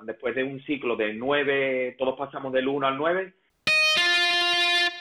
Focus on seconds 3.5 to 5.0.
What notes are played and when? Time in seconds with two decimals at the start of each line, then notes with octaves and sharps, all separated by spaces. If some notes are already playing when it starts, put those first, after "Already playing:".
3.68 D#5
3.97 F4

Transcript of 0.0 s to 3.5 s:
Después de un ciclo de nueve, todos pasamos del uno al nueve,